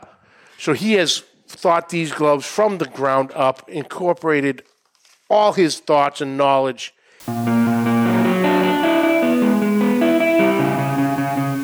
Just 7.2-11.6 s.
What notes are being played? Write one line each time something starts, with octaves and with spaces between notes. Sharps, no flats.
A#2
A#3
A#2
A#3
F#3
F#3
D4
D4
E4
E4
B3
G#3
G#3
B3
E4
E4
G3
C#3
C#3
C#3
C#3
C#3